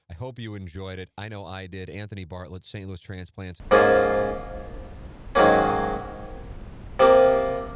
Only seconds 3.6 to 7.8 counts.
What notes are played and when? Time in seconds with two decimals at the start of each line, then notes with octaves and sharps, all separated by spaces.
3.71 G#2 F3 A#3 C#4 F4
5.35 G#2 D#3 F#3 A#3 C#4
6.99 C3 F3 A#3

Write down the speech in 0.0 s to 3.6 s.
I hope you enjoyed it. I know I did. Anthony Bartlett, St. Louis Transplants.